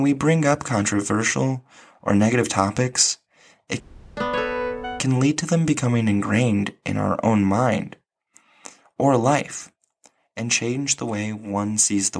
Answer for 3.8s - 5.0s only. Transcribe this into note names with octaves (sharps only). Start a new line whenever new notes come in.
B3 D4
A4 B4 C#5
F#5